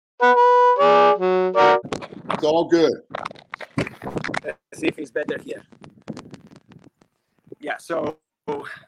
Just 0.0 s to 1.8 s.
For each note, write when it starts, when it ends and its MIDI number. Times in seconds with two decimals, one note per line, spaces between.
0.22 0.31 71
0.22 0.31 78
0.36 0.72 71
0.79 1.10 68
0.79 1.10 74
1.18 1.49 54
1.56 1.72 66
1.56 1.72 70
1.56 1.72 74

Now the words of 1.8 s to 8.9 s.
It's all good. Let's see if it's better here. Yeah, so